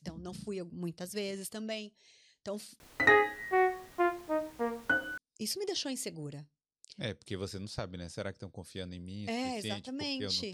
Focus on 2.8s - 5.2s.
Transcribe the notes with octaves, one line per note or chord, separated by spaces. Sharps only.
B6
G#4 A#6
F#4
F4
D#4
A#3
F#6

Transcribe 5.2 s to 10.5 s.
isso me deixou insegura. É, porque você não sabe, né? Será que estão confiando em mim? É, suficiente Porque eu não exatamente.